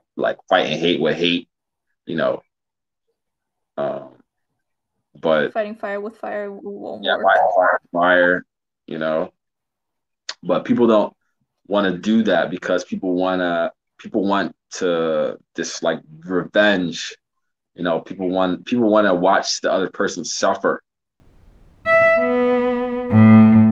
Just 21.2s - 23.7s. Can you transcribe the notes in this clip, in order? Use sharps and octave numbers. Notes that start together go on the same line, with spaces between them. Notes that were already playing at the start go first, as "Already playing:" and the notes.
E5
B3
A2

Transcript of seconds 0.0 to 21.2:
like fighting hate with hate. You know, um, but fighting fire with fire won't yeah, work. Fighting fire with fire, you know. But people don't want to do that because people want to people want to this like revenge. You know, people want people want to watch the other person suffer,